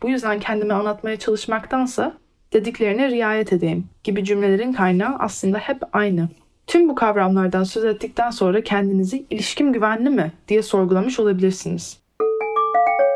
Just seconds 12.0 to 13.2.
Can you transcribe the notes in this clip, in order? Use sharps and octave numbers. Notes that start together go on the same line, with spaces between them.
A4
G#5
D6
F5
G5
C#5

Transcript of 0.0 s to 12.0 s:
Bu yüzden kendimi anlatmaya çalışmaktansa dediklerine riayet edeyim gibi cümlelerin kaynağı aslında hep aynı. Tüm bu kavramlardan söz ettikten sonra kendinizi ilişkim güvenli mi diye sorgulamış olabilirsiniz.